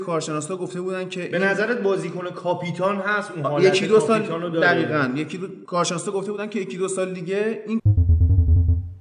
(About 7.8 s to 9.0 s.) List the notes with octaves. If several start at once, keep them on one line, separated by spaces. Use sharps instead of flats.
G#2
F2
E2
F2
F#2
F2
E2
F2
F2